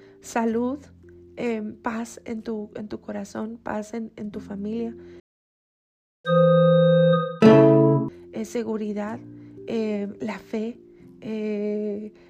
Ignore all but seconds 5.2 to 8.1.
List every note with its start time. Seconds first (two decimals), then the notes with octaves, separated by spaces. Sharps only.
6.27 E3 C5 D#6
7.42 C#3 A3 E4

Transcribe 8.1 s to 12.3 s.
eh, seguridad, em, la fe, eh,